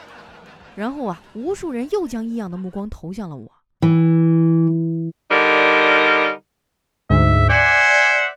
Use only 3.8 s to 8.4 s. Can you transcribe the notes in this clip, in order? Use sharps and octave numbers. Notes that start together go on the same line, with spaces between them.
E3
D3 G3 D#4 A#4
D2 G#2 E5
C5 D5 E5 F#5 G#5